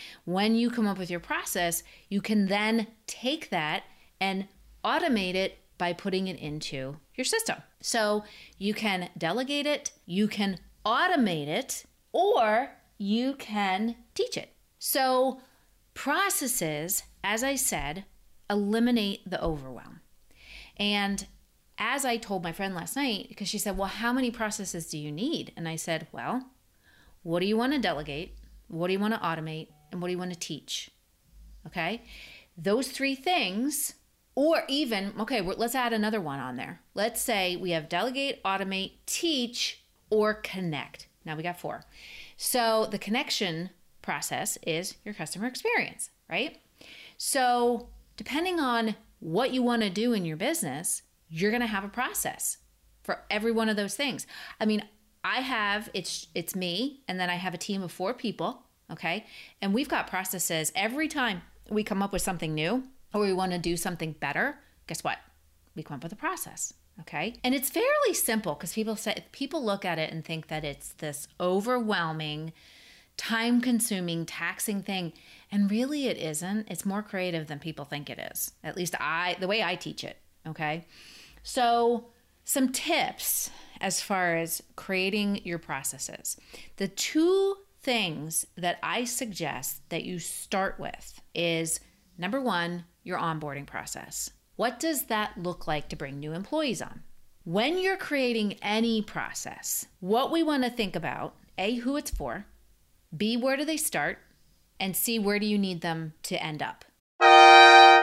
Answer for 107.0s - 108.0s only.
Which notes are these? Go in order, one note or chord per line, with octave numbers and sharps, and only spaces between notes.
F4 A#4 D#5 G5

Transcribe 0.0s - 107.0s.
when you come up with your process, you can then take that and automate it by putting it into your system. So you can delegate it, you can automate it, or you can teach it. So, processes, as I said, eliminate the overwhelm. And as I told my friend last night, because she said, Well, how many processes do you need? And I said, Well, what do you want to delegate? What do you want to automate? And what do you want to teach? Okay. Those three things, or even, okay, let's add another one on there. Let's say we have delegate, automate, teach, or connect. Now we got four. So the connection process is your customer experience, right? So, depending on what you want to do in your business, you're going to have a process for every one of those things. I mean, I have it's it's me and then I have a team of 4 people, okay? And we've got processes every time we come up with something new or we want to do something better, guess what? We come up with a process. Okay. And it's fairly simple because people say people look at it and think that it's this overwhelming time consuming, taxing thing. And really, it isn't. It's more creative than people think it is. At least I, the way I teach it. Okay. So, some tips as far as creating your processes. The two things that I suggest that you start with is number one, your onboarding process. What does that look like to bring new employees on? When you're creating any process, what we want to think about A, who it's for, B, where do they start? And C, where do you need them to end up?